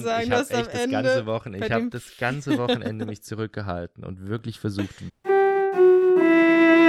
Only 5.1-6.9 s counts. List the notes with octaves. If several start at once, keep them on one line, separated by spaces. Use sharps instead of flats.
G4
F#4
E4